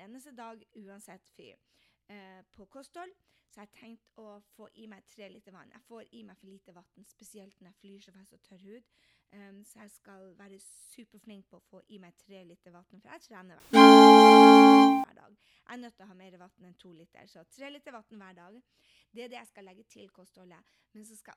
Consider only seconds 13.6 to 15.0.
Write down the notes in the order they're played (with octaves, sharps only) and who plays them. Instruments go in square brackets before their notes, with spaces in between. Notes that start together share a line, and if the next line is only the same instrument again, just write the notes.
[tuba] A3 [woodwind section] C#4 [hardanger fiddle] G5 C6